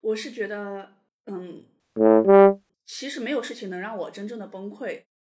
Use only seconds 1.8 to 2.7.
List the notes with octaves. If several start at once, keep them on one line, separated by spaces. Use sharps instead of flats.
A2
G3